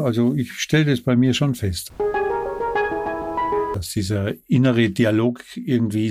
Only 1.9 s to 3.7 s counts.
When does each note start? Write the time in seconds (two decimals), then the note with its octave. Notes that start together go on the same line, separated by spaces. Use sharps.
2.00 G#4
2.14 G4 G#5
2.30 A#4
2.46 C#5
2.60 A#4
2.75 G#4 G#5
2.91 E4
3.06 E4 G#5
3.22 E4
3.37 E4 B5
3.52 G#4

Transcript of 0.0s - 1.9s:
Also ich stelle das bei mir schon fest,